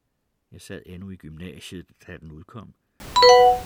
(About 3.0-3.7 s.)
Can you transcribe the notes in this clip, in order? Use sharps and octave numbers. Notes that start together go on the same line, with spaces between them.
B5
B4
F#5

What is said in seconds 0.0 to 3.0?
Jeg sad endnu i gymnasiet, da den udkom,